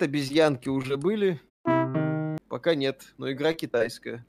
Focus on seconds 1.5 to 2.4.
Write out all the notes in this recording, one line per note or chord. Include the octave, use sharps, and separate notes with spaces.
C3 E4
D#3